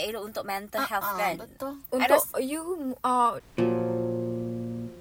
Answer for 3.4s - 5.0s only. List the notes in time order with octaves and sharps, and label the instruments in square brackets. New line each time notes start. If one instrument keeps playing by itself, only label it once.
[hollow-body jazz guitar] A#2 [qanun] F3 F#3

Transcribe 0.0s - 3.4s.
tak elok untuk mental health Ah, kan. Betul Untuk rasa- you uh,